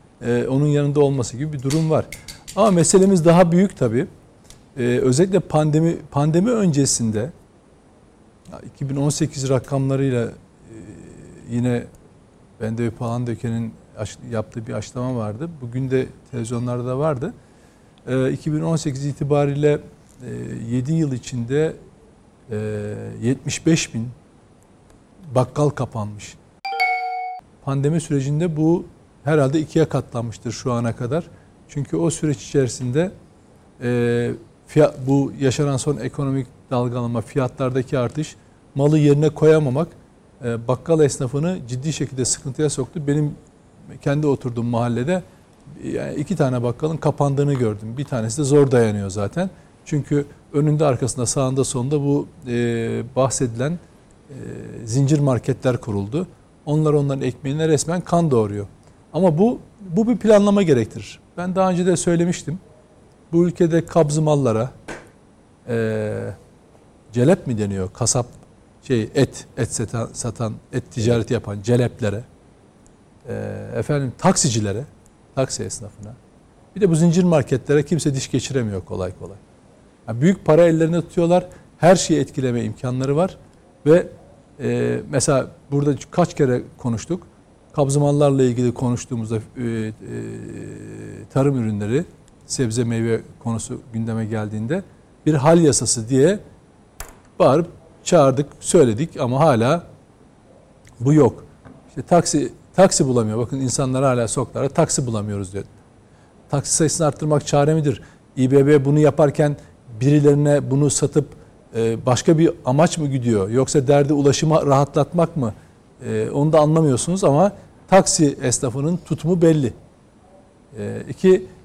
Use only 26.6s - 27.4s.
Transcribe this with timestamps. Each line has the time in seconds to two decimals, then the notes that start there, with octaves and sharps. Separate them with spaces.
26.65 G5
26.72 A#4
26.80 F#5